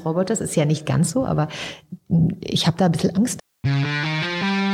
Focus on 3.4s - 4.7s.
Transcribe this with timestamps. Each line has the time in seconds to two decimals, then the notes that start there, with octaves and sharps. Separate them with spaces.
3.65 C#3
3.83 D3
4.03 D#3
4.22 F3
4.41 G3